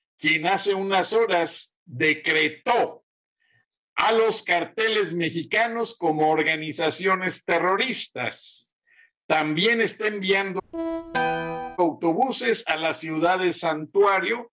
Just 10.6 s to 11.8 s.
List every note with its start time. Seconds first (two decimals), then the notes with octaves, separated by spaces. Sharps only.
10.74 E4
11.15 E3 B3 G5